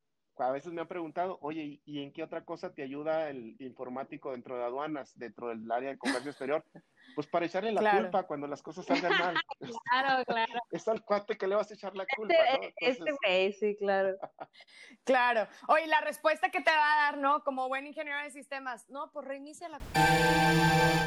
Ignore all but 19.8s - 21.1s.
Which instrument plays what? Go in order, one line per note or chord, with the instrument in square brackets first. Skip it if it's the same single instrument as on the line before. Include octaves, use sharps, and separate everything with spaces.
[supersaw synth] D#3 E3 G5 A5 D7